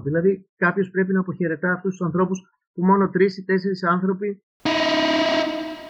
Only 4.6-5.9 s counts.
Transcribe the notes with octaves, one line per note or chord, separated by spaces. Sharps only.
D#4 E4